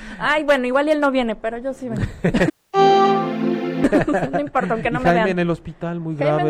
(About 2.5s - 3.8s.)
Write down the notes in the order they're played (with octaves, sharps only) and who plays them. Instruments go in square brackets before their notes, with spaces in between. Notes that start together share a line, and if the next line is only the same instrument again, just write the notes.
[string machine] E3 A3 C4 F4 [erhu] G4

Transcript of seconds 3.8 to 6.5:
no importa, aunque no Y me Jaime vean. en el hospital muy Jaime grave.